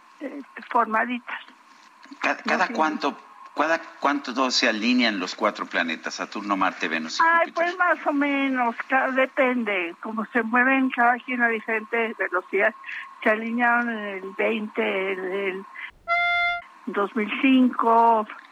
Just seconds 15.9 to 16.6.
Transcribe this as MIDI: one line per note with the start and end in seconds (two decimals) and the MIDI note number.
16.08 16.56 77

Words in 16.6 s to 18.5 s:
2005,